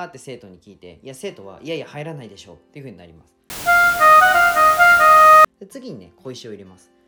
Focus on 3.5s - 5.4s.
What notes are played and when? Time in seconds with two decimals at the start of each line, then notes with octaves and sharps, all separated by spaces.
3.67 F5
4.01 D#5
4.22 F#5
4.34 F5
4.56 D#5
4.79 F5
5.01 D#5